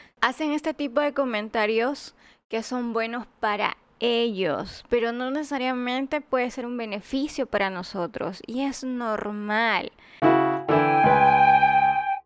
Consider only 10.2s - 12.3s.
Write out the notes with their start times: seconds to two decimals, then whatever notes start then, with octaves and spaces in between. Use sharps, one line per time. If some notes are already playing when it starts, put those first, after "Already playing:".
10.22 C#3 E4 F#4
10.69 D3 E3 E4 G5 G#5
11.04 C#2 B4